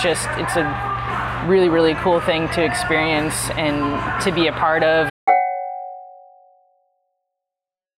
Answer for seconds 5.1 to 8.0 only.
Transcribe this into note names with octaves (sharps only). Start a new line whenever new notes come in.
C#5 F#5 G5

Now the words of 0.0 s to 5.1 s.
just it's a really really cool thing to experience and to be a part of